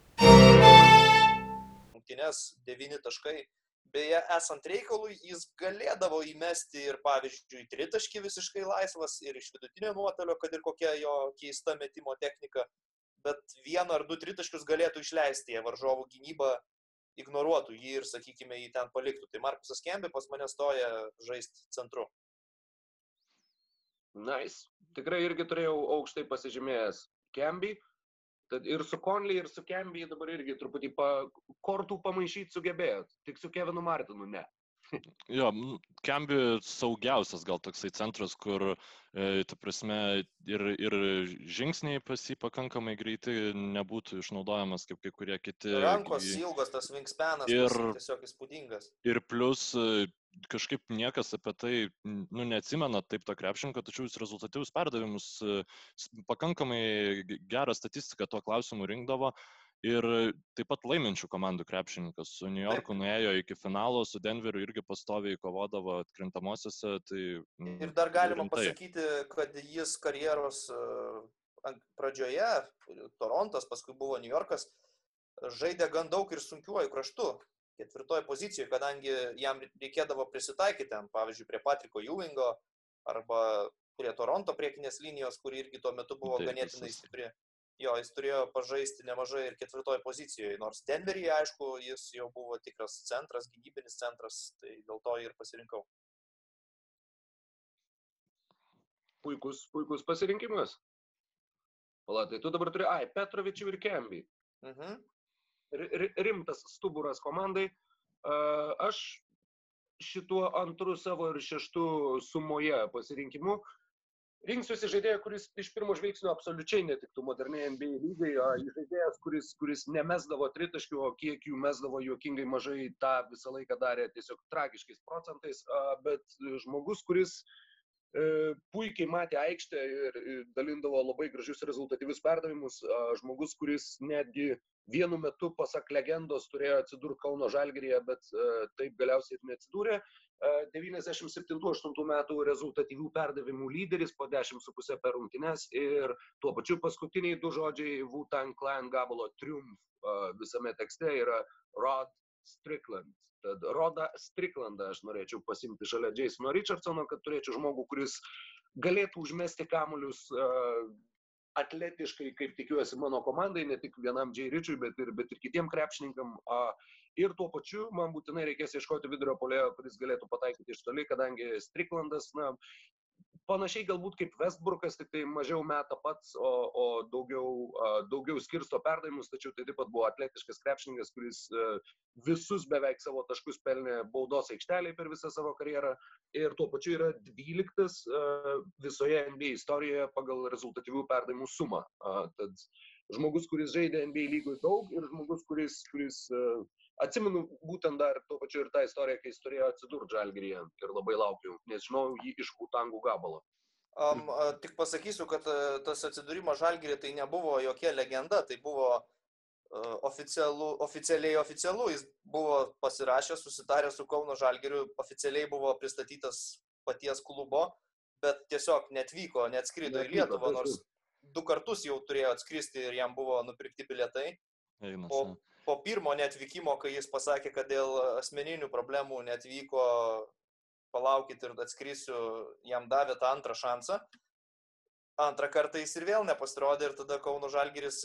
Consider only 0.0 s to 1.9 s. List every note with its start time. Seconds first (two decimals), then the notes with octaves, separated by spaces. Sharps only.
0.20 C2 C3 E3 A#4 A#5
0.61 A4 A5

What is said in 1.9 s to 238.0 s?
rungtynes, 9 taškai, Beje, esant reikalui, jis galėdavo įmesti ir, pavyzdžiui, tritaškį visiškai laisvas ir iš vidutinio nuotolio, kad ir kokia jo keista metimo technika, bet vieną ar du tritaškius galėtų išleisti, jie varžovų gynybą ignoruotų jį ir, sakykime, jį ten paliktų. Tai Markusas Kembi pas mane stoja žaisti centru. Nice. Tikrai irgi turėjau aukštai pasižymėjęs Kembi. Tad ir su Conley, ir su Kemby dabar irgi truputį pa, kortų pamaišyti sugebėjot, tik su Kevinu Martinu ne. Jo, Kembi saugiausias gal toksai centras, kur, e, ta prasme, ir, ir žingsniai pas jį pakankamai greitai nebūtų išnaudojamas kaip kai kurie kiti. Rankos ilgos, tas wingspanas ir tiesiog įspūdingas. Ir plus kažkaip niekas apie tai, nu, neatsimena taip to krepšinko, tačiau jis rezultatyvius perdavimus, e, pakankamai gerą statistiką tuo klausimu rinkdavo. Ir taip pat laiminčių komandų krepšininkas. Su New Yorku nuėjo iki finalo, su Denveriu irgi pastoviai kovodavo atkrintamosiose. Tai, ir dar galima rimtai. pasakyti, kad jis karjeros e, pradžioje, Torontas, paskui buvo New Yorkas, žaidė gan daug ir sunkiuoju kraštu ketvirtoje pozicijoje, kadangi jam reikėdavo prisitaikyti, ten, pavyzdžiui, prie Patriko Ewingo arba prie Toronto priekinės linijos, kuri irgi tuo metu buvo Taip, ganėtinai visas. stipri. Jo, jis turėjo pažaisti nemažai ir ketvirtoje pozicijoje, nors Denveryje, aišku, jis jau buvo tikras centras, gynybinis centras, tai dėl to ir pasirinkau. Puikus, puikus pasirinkimas. Palatai, tu dabar turi, ai, Petrovičių ir Kemby. Mhm. Uh -huh rimtas stuburas komandai. Aš šituo antru savo ir šeštu sumoje pasirinkimu rinksiuosi žaidėją, kuris iš pirmo žvilgsnio absoliučiai netiktų moderniai NBA lygai, žaidėjas, kuris, kuris nemesdavo tritaškių, o kiek jų mesdavo juokingai mažai, tą visą laiką darė tiesiog tragiškais procentais, bet žmogus, kuris E, puikiai matė aikštę ir dalindavo labai gražius rezultatyvius perdavimus. Žmogus, kuris netgi vienu metu, pasak legendos, turėjo atsidurti Kauno Žalgeryje, bet e, taip galiausiai neatsidūrė. 97-8 metų rezultatyvių perdavimų lyderis po 10,5 per rungtynes ir tuo pačiu paskutiniai du žodžiai Wu-Tang Clan gabalo triumf visame tekste yra Rod Strickland. Tad Rodą Stricklandą aš norėčiau pasimti šalia Jasono Richardsono, kad turėčiau žmogų, kuris galėtų užmesti kamuolius uh, atletiškai, kaip tikiuosi, mano komandai, ne tik vienam J. Ričiui, bet ir, bet ir kitiem krepšininkam. Ir tuo pačiu man būtinai reikės ieškoti vidurio polėjo, kuris galėtų pataikyti iš toli, kadangi Stricklandas, na, panašiai galbūt kaip Westbrookas, tik tai mažiau meta pats, o, o daugiau, daugiau skirsto perdavimus, tačiau tai taip pat buvo atletiškas krepšininkas, kuris visus beveik savo taškus pelnė baudos aikšteliai per visą savo karjerą ir tuo pačiu yra 12 visoje NBA istorijoje pagal rezultatyvių perdavimų sumą. Tad žmogus, kuris žaidė NBA lygui daug ir žmogus, kuris, kuris atsimenu būtent dar tuo pačiu ir tą istoriją, kai jis turėjo atsidurti žalgeryje ir labai laukiu, nes žinau jį iš Vutangų gabalo. Um, tik pasakysiu, kad uh, tas atsidūrimas žalgerį tai nebuvo jokia legenda, tai buvo uh, oficialu, oficialiai oficialu, jis buvo pasirašęs, susitaręs su Kauno žalgeriu, oficialiai buvo pristatytas paties klubo, bet tiesiog netvyko, neatskrido į Lietuvą, nors du kartus jau turėjo atskristi ir jam buvo nupirkti bilietai. Einas, po, po pirmo netvykimo, kai jis pasakė, kad dėl asmeninių problemų netvyko, palaukit ir atskrisiu, jam davė tą antrą šansą. Antrą kartą jis ir vėl nepasirodė ir tada Kauno Žalgiris